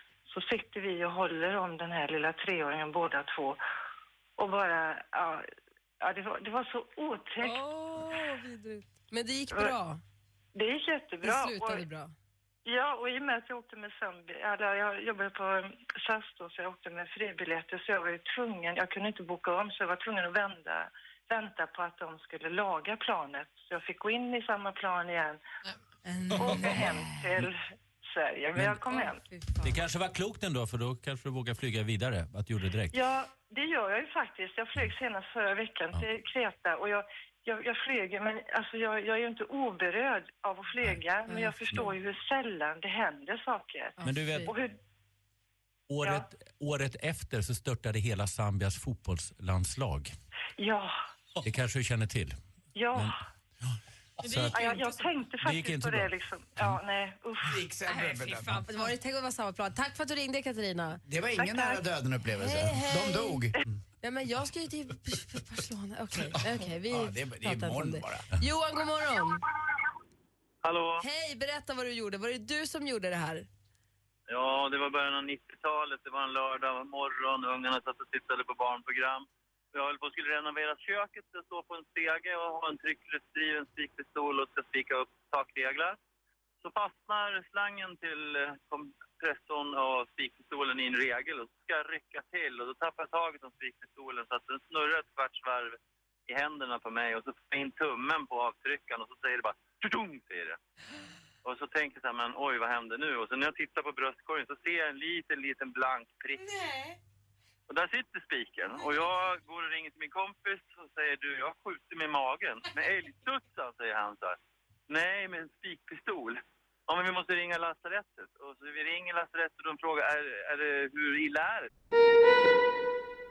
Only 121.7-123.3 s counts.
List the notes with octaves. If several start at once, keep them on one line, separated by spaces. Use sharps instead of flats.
A#4
B4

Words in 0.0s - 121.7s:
så sitter vi och håller om den här lilla treåringen båda två och bara, ja, ja det, var, det var så otäckt. Åh, vidrigt. Men det gick bra. Det gick jättebra. Det slutade och, bra. Ja, och i och med att jag åkte med Zambia, eller jag jobbade på SAS då, så jag åkte med fribiljetter, så jag var ju tvungen, jag kunde inte boka om, så jag var tvungen att vända, vänta på att de skulle laga planet. Så jag fick gå in i samma plan igen och åka hem till Sverige. Men, jag kom hem. Det kanske var klokt ändå för då kanske du vågar flyga vidare, att du gjorde det direkt. Ja, det gör jag ju faktiskt. Jag flög senast förra veckan till Kreta och jag, jag, jag flyger, men alltså jag, jag är ju inte oberörd av att flyga, men jag förstår ju hur sällan det händer saker. Men du vet- Och hur, Året, året efter så störtade hela Zambias fotbollslandslag. ja, Det kanske du känner till. ja. Så att, ja jag, tänkte Det faktiskt inte på det bra. liksom. Ja, nej, usch. Det gick sämre för dem. Det var det, tänk att det var samma plan. Tack för att du ringde Katarina. Det var ingen nära döden upplevelse. Hej, hej. De dog. Ja, men jag ska ju till Barcelona. Okej, okej, vi Ja, det är- det är pratar inte om imorgon det. bara. Johan, god morgon. Hallå? Hej, berätta vad du gjorde. Var det du som gjorde det här? Ja, det var början av 90-talet. Det var en lördag morgon. Ungarna satt och tittade på barnprogram. Jag höll på att skulle renovera köket. Jag står på en stege och har en tryckluftdriven spikpistol och ska spika upp takreglar. Så fastnar slangen till eh, kompressorn och spikpistolen i en regel och så ska jag rycka till och då tappar jag taget om spikpistolen så att den snurrar ett kvarts varv i händerna på mig och så får jag in tummen på avtryckaren och så säger det bara tudung, säger det. Och så tänker jag så här, men oj vad händer nu? Och så när jag tittar på bröstkorgen så ser jag en liten, liten blank prick. Och där sitter spiken. Och jag går och ringer till min kompis och säger du, jag skjuter skjutit mig i magen. Med älgstudsar, säger han så här. Nej, med en spikpistol. Ja, men vi måste ringa lasarettet. Och så vi ringer lasarettet och de frågar, är, är det, hur illa är det?